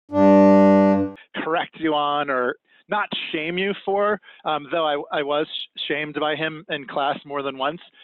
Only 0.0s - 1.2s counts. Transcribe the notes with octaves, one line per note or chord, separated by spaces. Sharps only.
G2 D4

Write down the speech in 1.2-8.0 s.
correct you on or not shame you for. Um, though I, I was shamed by him in class more than once,